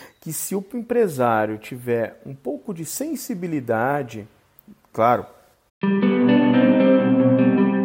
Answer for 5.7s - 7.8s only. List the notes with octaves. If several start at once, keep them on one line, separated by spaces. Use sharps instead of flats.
G3
G3 B3
B2
B3 D4
B2
C4 D#4
G3
G3 C4
B2
B2
G3
G3